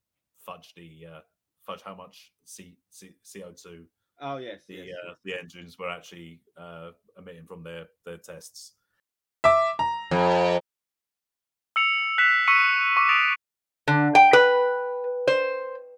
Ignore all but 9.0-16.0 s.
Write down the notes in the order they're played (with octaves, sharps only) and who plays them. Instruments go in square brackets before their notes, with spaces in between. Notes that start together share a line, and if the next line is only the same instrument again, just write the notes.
[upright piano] E5 D6
A#5
[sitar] F2
[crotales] E6 C#7 F7
F#6 B6 C7 E7 F7
C#6 E6 B6 C#7 D#7
C#6 D6
D#6 A6 B6 D7 E7 F7
[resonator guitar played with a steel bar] D3
G5
B4
C5